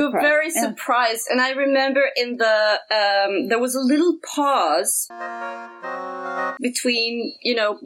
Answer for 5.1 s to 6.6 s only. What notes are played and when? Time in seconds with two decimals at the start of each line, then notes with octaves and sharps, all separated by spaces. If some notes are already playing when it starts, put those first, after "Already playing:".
Already playing: A#3 F4
5.20 C5 D#5
5.41 A#4 C#5
5.82 F#3 C4 F#4 C5 D#5
6.25 F5
6.37 D#5